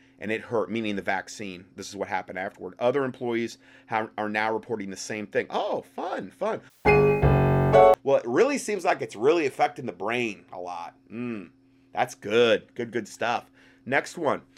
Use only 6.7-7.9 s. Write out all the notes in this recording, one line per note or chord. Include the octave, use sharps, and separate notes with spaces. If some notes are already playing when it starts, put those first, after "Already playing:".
G1 G#4 C7 D#7
F#1
G#4 A4 C#5 E5 F#5